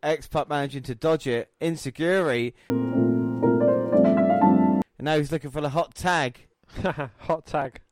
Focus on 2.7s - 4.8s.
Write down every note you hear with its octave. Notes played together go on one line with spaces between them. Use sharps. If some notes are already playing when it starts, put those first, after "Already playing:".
Already playing: A#2 A3 C4 A#4
A#2 A3 C4
A#2 A3 C4 A#4
D5
C5
C5
G2 F3 A3 C4 D5
E5
E5
F5
G2 F3 A3 C4 A5